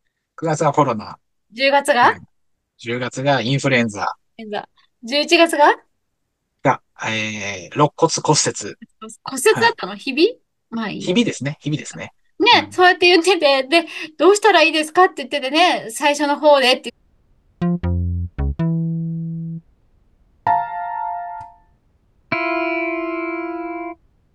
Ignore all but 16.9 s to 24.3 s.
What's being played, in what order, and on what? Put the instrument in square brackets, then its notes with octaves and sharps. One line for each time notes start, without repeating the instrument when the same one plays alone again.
[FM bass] F3
F2
C#2
E3
[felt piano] F5 A5 A#5
[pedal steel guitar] E4 F4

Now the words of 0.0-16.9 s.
？9月がコロナ、?10 月が？10月がインフルエンザ。現在 11月が？が、えー、肋骨骨折。骨折だったの？日々？まあいい。日々ですね。日々ですね。ね、そうやって言ってて、で、どうしたらいいですかって言っててね、最初の方でって。